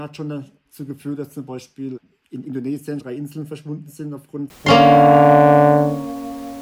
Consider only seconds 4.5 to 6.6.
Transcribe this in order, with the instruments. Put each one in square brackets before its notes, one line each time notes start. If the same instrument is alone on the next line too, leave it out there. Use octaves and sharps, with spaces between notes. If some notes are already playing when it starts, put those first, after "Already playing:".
[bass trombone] D3 [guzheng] A#3 C#4 C6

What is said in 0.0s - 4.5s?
hat schon dazu geführt, dass zum Beispiel in Indonesien drei Inseln verschwunden sind aufgrund